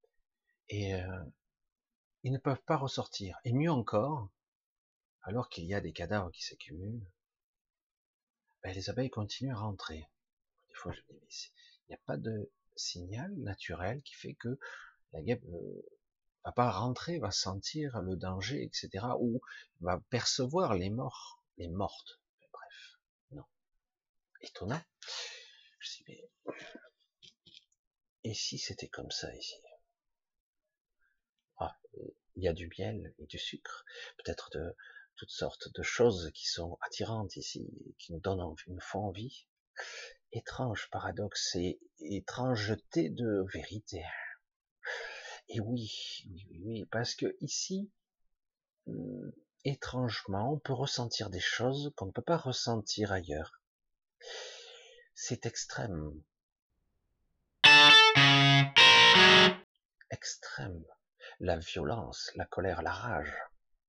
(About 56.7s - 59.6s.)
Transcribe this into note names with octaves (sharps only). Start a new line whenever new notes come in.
D3 A5
A4
C#3
A#4 C5
F#3 G#3